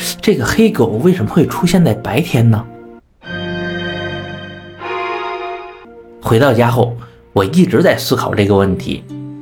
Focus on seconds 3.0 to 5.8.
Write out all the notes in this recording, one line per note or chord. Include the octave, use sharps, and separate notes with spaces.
G1 F3 D#5 G6
F4 F#4 G#4 A#4 D#6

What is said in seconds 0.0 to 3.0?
这个黑狗为什么会出现在白天呢？